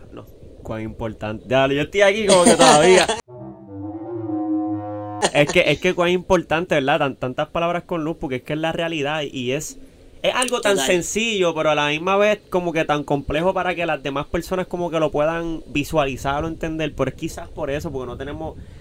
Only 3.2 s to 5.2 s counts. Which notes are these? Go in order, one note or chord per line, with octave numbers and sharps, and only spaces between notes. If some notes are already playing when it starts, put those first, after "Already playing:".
B2
C2 C3
G2
G#2
A2
A#2
A2
G#2
G#2
G#2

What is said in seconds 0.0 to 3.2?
Cuán importante. Diablo, yo estoy aquí como que todavía.